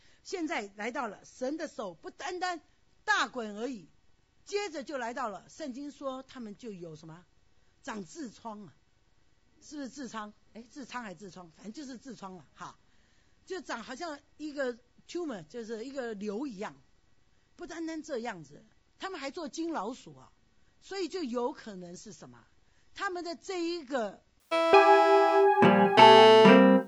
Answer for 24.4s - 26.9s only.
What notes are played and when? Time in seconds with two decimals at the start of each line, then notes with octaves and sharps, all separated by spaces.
24.52 E4
24.73 G4 G#5
25.62 A#2 F3 G3
25.97 B2 A3 A4
26.45 G3 A#3 C4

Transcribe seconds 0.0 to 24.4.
现在来到了神的手不单单大滚而已，接着就来到了圣经说他们就有什么长痔疮啊，是不是痔疮？哎，痔疮还痔疮？反正就是痔疮了。哈，就长好像一个。tumor 就是一个瘤一样，不单单这样子，他们还做金老鼠啊，所以就有可能是什么？他们的这一个